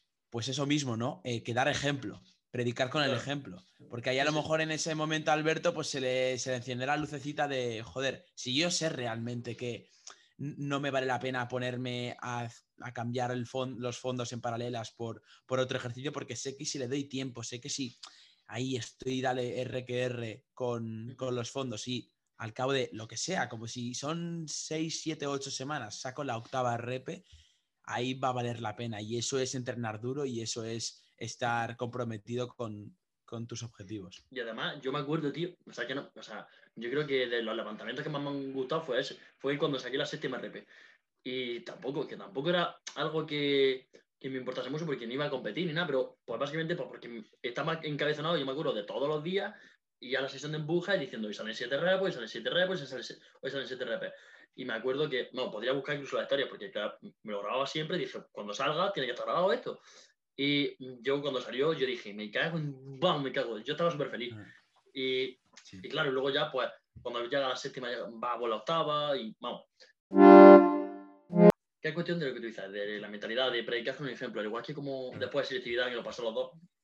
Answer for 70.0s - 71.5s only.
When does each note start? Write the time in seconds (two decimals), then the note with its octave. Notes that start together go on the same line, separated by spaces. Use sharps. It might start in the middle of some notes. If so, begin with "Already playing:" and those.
70.14 G3 D4 F4
71.32 F3 G#3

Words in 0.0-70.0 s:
pues eso mismo, ¿no? Eh, que dar ejemplo, predicar con el ejemplo. Porque ahí a lo mejor en ese momento, Alberto, pues se le, se le la lucecita de, joder, si yo sé realmente que no me vale la pena ponerme a, a cambiar el los fondos en paralelas por, por otro ejercicio, porque sé que si le doy tiempo, sé que si ahí estoy, dale R que R con, con los fondos y al cabo de lo que sea, como si son 6, 7, 8 semanas, saco la octava repe, ahí va a valer la pena. Y eso es entrenar duro y eso es estar comprometido con, con tus objetivos. Y además, yo me acuerdo, tío, o sea, que no, o sea, yo creo que de los levantamientos que más me han gustado fue ese, fue cuando saqué la séptima RP. Y tampoco, que tampoco era algo que, que me importase mucho porque no iba a competir ni nada, pero pues básicamente pues, porque estaba encabezonado, yo me acuerdo de todos los días, y a la sesión de empuja y diciendo, hoy salen 7 repos, hoy salen 7 repos, hoy salen, hoy salen 7 repos. Y me acuerdo que, no, podría buscar incluso la historia, porque claro, me lo grababa siempre y dije, cuando salga tiene que estar grabado esto. Y yo cuando salió, yo dije, me cago en... ¡Bam! Me cago. Yo estaba súper feliz. Y, Sí. y claro, luego ya, pues, cuando llega la séptima, ya va por la octava y vamos.